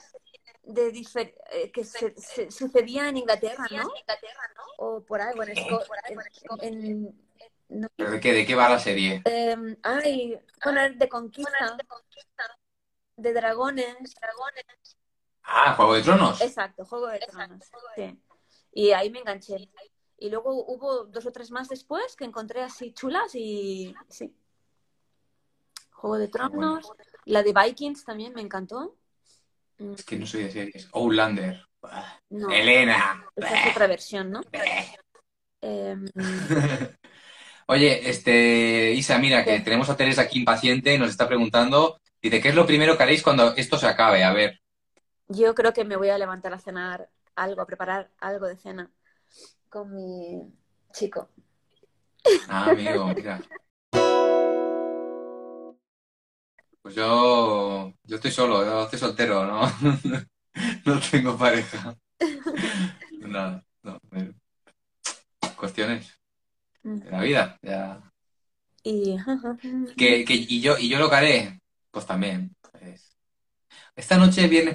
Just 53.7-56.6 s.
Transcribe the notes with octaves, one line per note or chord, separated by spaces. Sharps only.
B3 E4 F#4 B4 C#5 E5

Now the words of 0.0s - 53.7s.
de difer- eh, que se, se- sucedía en Inglaterra, ¿no? O por ahí, bueno, Esco- en, en- no, ¿pero de qué, de qué va la serie? em, ay, bueno, de conquista, de dragones. Ah, Juego de Tronos. Exacto, Juego de Tronos. Sí. Y ahí me enganché. Y luego hubo dos o tres más después que encontré así chulas y sí. Juego de Tronos, la de Vikings también me encantó. Mm, Es que no soy de series. Outlander. No, Elena. esa es otra versión, ¿no? Bah. Em, Oye, este, Isa, mira, que tenemos a Teresa aquí impaciente, nos está preguntando, dice, ¿qué es lo primero que haréis cuando esto se acabe? A ver. yo creo que me voy a levantar a cenar algo, a preparar algo de cena con mi chico. Ah, amigo, mira.